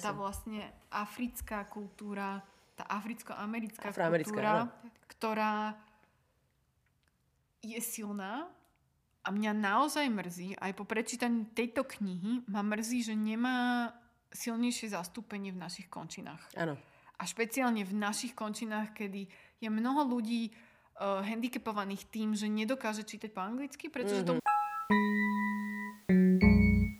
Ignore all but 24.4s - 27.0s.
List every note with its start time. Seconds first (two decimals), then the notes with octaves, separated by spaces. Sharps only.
24.46 G#5 E6
24.90 G#3 B5 A#6 B6
26.09 F#3
26.41 B1 F#2 G#3 C#7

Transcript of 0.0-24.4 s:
tá vlastne africká kultúra, tá africko-americká kultúra, áno. ktorá je silná a mňa naozaj mrzí, aj po prečítaní tejto knihy, ma mrzí, že nemá silnejšie zastúpenie v našich končinách. Áno. A špeciálne v našich končinách, kedy je mnoho ľudí uh, handicapovaných tým, že nedokáže čítať po anglicky, pretože mm-hmm.